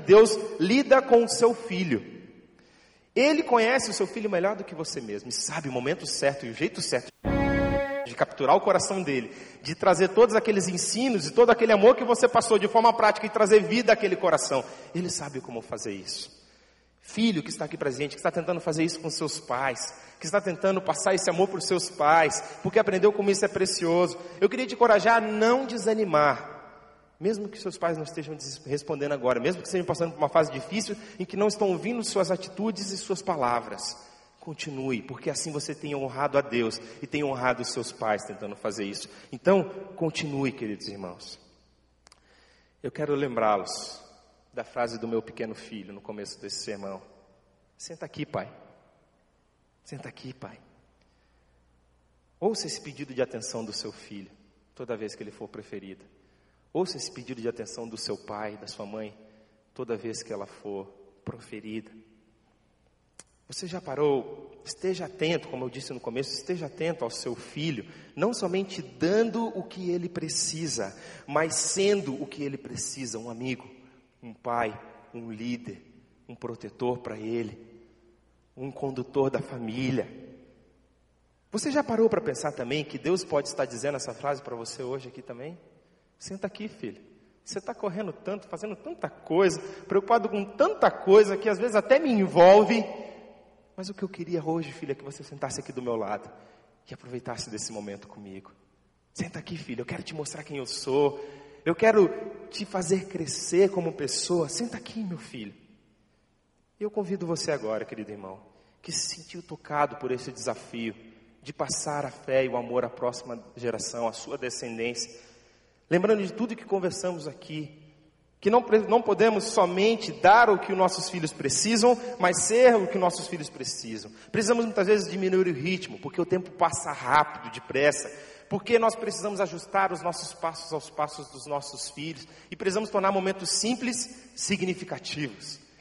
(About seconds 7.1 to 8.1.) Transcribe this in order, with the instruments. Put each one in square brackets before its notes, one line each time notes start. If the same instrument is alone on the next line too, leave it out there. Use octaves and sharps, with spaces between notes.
[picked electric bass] F1 A#1 G#2 [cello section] C#4